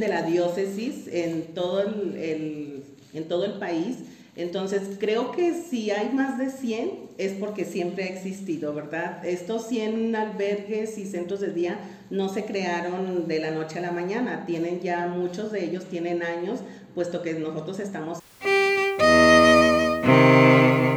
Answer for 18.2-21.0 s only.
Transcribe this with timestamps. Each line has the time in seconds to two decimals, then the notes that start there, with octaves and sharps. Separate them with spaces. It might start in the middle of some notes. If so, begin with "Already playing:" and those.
18.44 G4
19.00 E2 D#5
20.04 C3 D#3